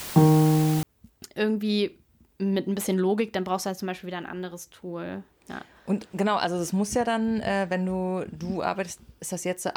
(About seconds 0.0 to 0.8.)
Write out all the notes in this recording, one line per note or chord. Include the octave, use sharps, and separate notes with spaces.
D#3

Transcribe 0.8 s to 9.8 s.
irgendwie mit ein bisschen Logik, dann brauchst du halt zum Beispiel wieder ein anderes Tool. Ja. Und genau, also das muss ja dann, äh, wenn du, du arbeitest, ist das jetzt